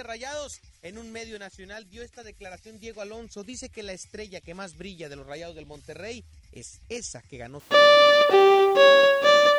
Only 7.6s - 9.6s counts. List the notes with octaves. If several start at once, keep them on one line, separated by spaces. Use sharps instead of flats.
D5
G4
C#5
D5